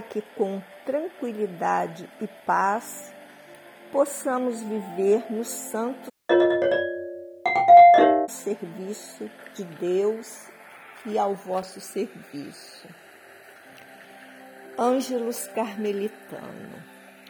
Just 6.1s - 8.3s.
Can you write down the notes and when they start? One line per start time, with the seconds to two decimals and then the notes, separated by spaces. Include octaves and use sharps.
6.29 F4 A#4 C#5 D#5
6.40 D#5
6.50 D#5
6.62 C#5
6.71 D5
7.46 F#5
7.56 G5
7.68 F5
7.77 F#5
7.94 D#5
7.98 D#4 G4 A#4 C#5 E5